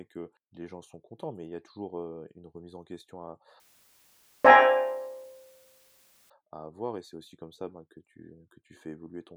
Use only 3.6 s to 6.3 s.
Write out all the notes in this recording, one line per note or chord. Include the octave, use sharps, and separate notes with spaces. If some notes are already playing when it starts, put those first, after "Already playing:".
C5 D5 E5 G5 G#5 A#5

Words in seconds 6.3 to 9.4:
à avoir, et c'est aussi comme ça ben, que, tu, que tu fais évoluer ton